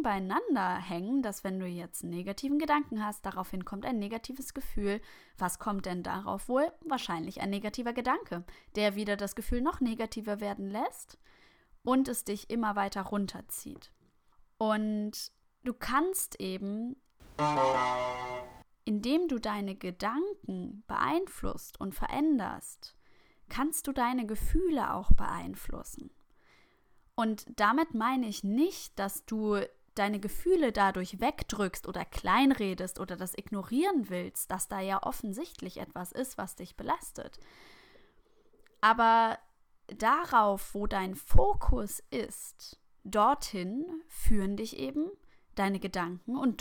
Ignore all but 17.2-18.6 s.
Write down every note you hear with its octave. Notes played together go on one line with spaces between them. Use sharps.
D3
C3
B2